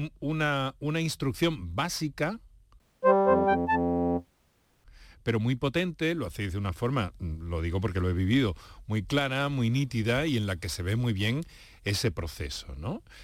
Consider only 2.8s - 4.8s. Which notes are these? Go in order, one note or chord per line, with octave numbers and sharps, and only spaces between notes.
G3 C5
F2 C5
F2 G5
F2 A5